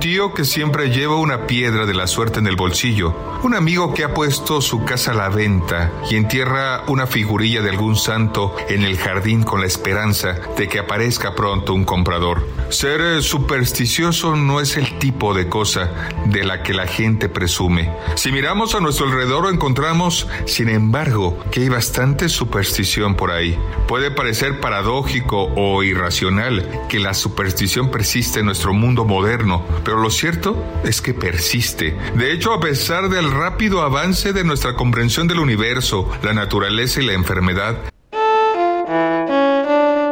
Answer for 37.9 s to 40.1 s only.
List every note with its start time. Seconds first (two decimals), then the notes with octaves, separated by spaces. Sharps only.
38.14 A4
38.57 F4
38.88 E3
39.29 C#4
39.67 D4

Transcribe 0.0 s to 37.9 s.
tío que siempre lleva una piedra de la suerte en el bolsillo, un amigo que ha puesto su casa a la venta y entierra una figurilla de algún santo en el jardín con la esperanza de que aparezca pronto un comprador. Ser supersticioso no es el tipo de cosa de la que la gente presume. Si miramos a nuestro alrededor encontramos, sin embargo, que hay bastante superstición por ahí. Puede parecer paradójico o irracional que la superstición persiste en nuestro mundo moderno, pero lo cierto es que persiste. De hecho, a pesar del rápido avance de nuestra comprensión del universo, la naturaleza y la enfermedad,